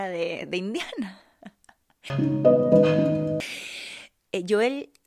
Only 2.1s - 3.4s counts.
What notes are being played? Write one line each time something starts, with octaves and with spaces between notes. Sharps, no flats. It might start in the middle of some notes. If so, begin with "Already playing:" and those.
Already playing: C#3 C#5
D#4
B3 B4 D#5
D#3 B4 D#5
D#4